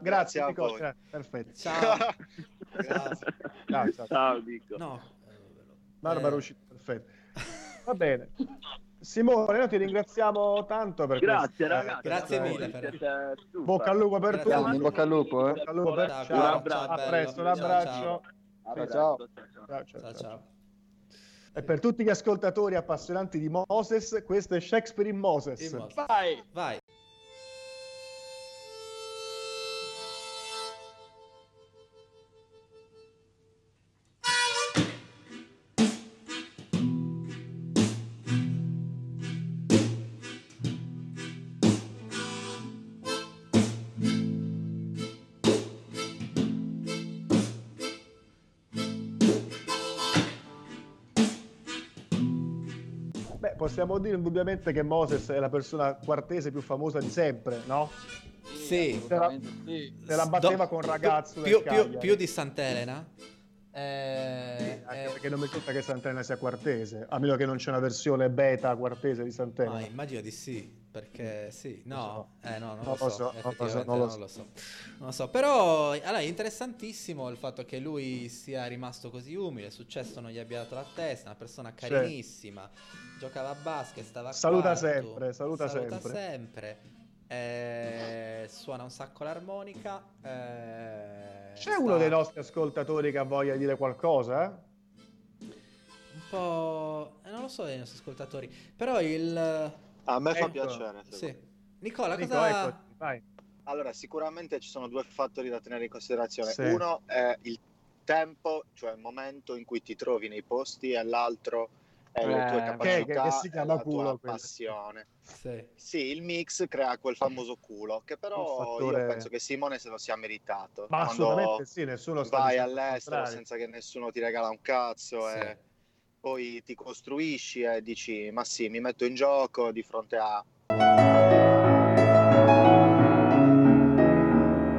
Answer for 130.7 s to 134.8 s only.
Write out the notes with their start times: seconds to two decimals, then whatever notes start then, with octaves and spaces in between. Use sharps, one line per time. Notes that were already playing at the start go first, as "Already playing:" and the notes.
Already playing: A2 E5
130.80 F#5
130.97 A1 E5
131.14 C#5
131.30 E3 D#5
131.64 A1
131.97 A2 E5
132.15 E5
132.31 B1 C#5
132.48 G#5
132.64 E3 F#5
132.98 B1
133.31 C#3 E5
133.65 D#2
133.98 E3 D#5
134.31 D#2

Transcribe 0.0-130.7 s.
Grazie, Grazie a Nicola. voi. Eh, Perfetto. Ciao. Ciao. Ciao, ciao. Ciao, Nico. No. Barbara Eh, uscita, perfetto. Va bene. Simone, noi ti ringraziamo tanto per Grazie questa- ragazzi. Grazie Voi mille per-. Bocca al lupo per Grazie. tutti. In bocca al lupo, eh. Bocca al lupo per- Ciao, Ciao, un abbraccio. Ciao, A Ciao. presto, ciao, ciao. Ciao, ciao, Ciao, ciao. ciao. E per tutti gli ascoltatori appassionanti di Moses, questo è Shakespeare in Moses. In Moses. Vai! Vai. Possiamo dire indubbiamente che Moses è la persona quartese più famosa di sempre, no? Sì. Se la, sì. se la batteva Do- con un ragazzo più, più, più di Sant'Elena. Eh, Anche eh, perché non mi conta che Sant'Elena sia quartese, a meno che non c'è una versione beta quartese di no, Sant'Elena. immagino di sì, perché sì, no, eh, no, non, lo lo so, so, non lo so, effettivamente non lo non so. lo so. Non lo so, però allora, è interessantissimo il fatto che lui sia rimasto così umile, il successo non gli abbia dato la testa, una persona carinissima, giocava a basket, stava a Saluta quarto, sempre, saluta sempre. sempre, eh, suona un sacco l'armonica. eh, C'è sta uno dei nostri ascoltatori che ha voglia di dire qualcosa? Un po'... eh, non lo so dei nostri ascoltatori, però il... A me fa Ecco. piacere. Sì. Nicola, Nico, cosa... eccoti, vai. Allora, sicuramente ci sono due fattori da tenere in considerazione. Sì. Uno è il tempo, cioè il momento in cui ti trovi nei posti, e l'altro è le Eh, tue che- capacità che si e chiama la culo passione. Sì. Sì, il mix crea quel famoso culo, che però fattore- io penso che Simone se lo sia meritato. Ma Quando assolutamente sì, nessuno sta vai all'estero contrario. senza che nessuno ti regala un cazzo Sì. e poi ti costruisci e dici ma sì, mi metto in gioco di fronte a